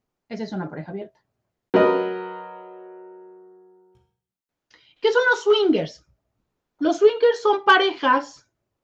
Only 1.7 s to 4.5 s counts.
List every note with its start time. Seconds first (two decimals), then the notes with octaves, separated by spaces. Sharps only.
1.74 F#3 A#4 B4 D#5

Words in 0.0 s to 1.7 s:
esa es una pareja abierta.